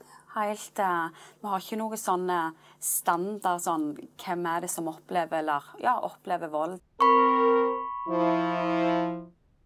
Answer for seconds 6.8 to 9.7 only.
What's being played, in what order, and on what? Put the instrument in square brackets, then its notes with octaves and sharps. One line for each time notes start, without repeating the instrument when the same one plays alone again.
[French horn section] C4 A#4 [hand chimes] B5 C#6
[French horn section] F3 E4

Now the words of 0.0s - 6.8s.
helt uh, Vi har ikke noe sånn uh, standard sånn Hvem er det som opplever eller ja, opplever vold?